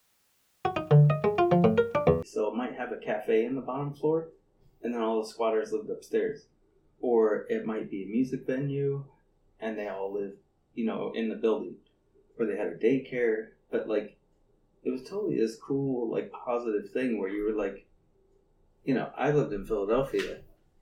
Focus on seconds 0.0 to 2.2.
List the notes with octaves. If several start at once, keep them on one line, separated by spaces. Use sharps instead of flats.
F#4
D#4
D3
D#5
G#3
F4
F3
A2
A#4
D4
E2